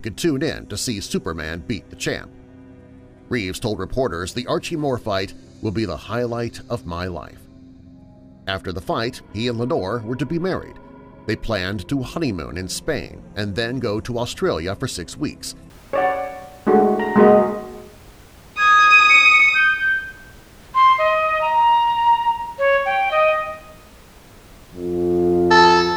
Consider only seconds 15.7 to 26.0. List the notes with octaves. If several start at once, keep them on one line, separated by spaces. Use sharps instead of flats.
C#5 D5 F#5
G#3 A3 D4 F#4
A#5
G#3 A#3 F#4 D#5
D#6 G#6
C#7
G6
C6
D#5
A#5
C#5
G5
D#5
F2
A4